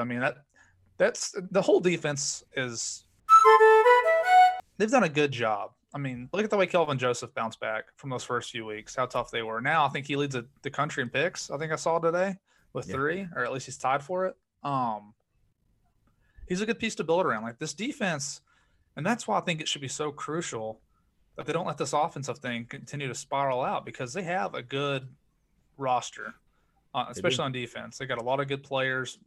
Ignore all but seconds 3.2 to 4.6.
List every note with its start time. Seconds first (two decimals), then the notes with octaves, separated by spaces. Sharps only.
3.28 E6
3.44 A4 C6
3.59 A4
3.83 B4 B5
4.04 E5
4.24 F#5 F#6